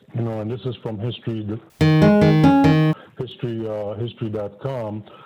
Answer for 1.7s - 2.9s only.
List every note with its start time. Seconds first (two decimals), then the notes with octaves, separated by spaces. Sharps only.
1.81 D#3
2.02 G#3
2.21 D#3
2.44 C#4
2.64 D#3